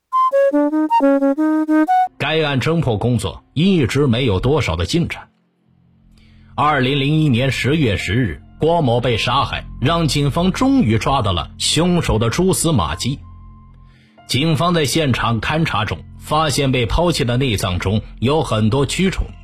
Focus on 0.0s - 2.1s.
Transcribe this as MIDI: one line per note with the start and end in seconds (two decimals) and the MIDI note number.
0.13 0.28 84
0.32 0.49 73
0.52 0.70 62
0.71 0.86 63
0.90 1.00 82
1.02 1.20 61
1.20 1.32 61
1.37 1.63 63
1.68 1.83 63
1.88 2.03 78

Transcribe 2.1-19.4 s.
该案侦破工作一直没有多少的进展。二零零一年十月十日，郭某被杀害，让警方终于抓到了凶手的蛛丝马迹。警方在现场勘查中发现，被抛弃的内脏中有很多蛆虫，